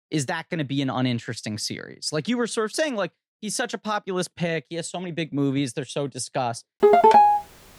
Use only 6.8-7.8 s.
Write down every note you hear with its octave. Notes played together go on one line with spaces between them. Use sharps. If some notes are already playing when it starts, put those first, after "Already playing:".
G#4
F5
A4
G#5